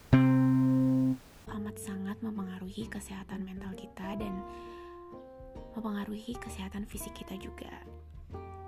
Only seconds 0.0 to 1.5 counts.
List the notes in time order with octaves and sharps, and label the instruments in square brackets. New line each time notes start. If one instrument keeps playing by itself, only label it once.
[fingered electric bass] C3 C4